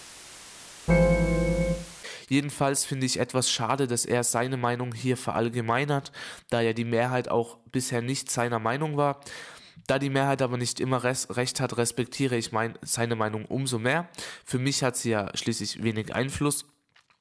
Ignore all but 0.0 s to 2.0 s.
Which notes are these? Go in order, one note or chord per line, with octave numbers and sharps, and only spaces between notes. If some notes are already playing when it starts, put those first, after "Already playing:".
G#1 E3 F3 C5 C#7